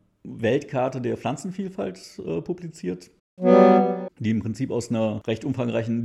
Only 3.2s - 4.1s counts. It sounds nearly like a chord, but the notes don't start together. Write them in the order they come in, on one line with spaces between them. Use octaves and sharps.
F#3 B3 G3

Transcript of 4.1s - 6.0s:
die im Prinzip aus einer recht umfangreichen